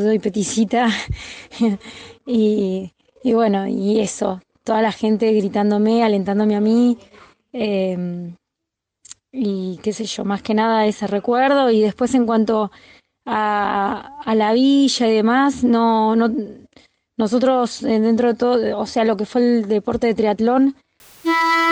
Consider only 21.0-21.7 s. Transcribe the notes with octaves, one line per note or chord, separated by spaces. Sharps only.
E4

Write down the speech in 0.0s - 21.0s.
soy peticita y, bueno, y eso, toda la gente gritándome, alentándome a mí y qué sé yo, más que nada ese recuerdo y después en cuanto a, a la villa y demás, no, no, nosotros eh, dentro de todo, o sea, lo que fue el deporte de triatlón,